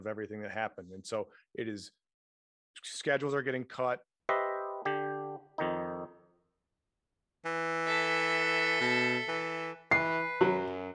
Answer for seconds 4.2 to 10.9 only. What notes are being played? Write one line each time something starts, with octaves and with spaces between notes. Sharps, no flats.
G4 B4 C5 D#5 E5
D3 G4
F2 D#3 D#4
E3
A4 E5
B2
E3
E3 B4 C7
F#2 F#3